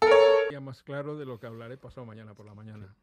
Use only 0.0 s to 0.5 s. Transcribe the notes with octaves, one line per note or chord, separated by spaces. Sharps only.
A4 A#4 C#5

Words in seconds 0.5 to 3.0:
ya más claro de lo que hablaré pasado mañana por la mañana.